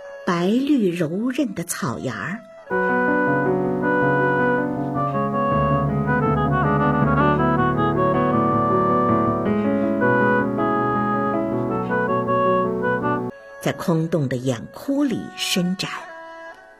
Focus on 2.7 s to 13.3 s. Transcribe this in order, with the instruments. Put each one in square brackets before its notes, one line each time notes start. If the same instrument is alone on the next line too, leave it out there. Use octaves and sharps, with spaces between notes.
[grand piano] F#3 [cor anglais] B4
[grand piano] B3
D4
C#3
F#3
B3
[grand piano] D4 [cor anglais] B4
[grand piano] C#3
F#3
B3
D4
C#3
[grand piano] C#3 [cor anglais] D5
[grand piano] G#3 [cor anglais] C#5
[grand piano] B3 [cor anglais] C#5
[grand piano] D2
C#3
G#3
[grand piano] B3 [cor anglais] B4
[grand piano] D2 [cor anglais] A4
[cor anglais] G#4
[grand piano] C#3
[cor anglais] F#4
[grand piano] G#3 [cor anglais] D4
[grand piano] B3 [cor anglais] D4
[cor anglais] D4
[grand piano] D2 [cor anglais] C#4
[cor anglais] C#4
[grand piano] F#3 [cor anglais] D4
[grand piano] B3 [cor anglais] E4
[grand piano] A2 [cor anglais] F#4
[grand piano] A2 [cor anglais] G#4
[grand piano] F#3 [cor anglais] C#5
[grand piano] B3 [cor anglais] C#5
[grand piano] A2 [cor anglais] D5
[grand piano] A2
F#3
B3
A2
A2
G#3
C#4
E4
[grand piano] B2 [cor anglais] B4
[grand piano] G#3
C#4
[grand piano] E4 [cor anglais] G#4
[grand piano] B2
G#3
C#4
E4
B2
[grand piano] F#3 [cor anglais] A4
[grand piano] A3 [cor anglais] B4
[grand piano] B2 [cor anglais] C#5
[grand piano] B2 [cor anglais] C#5
[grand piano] F#3
A3
[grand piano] B2 [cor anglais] B4
[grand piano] B2 [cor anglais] D4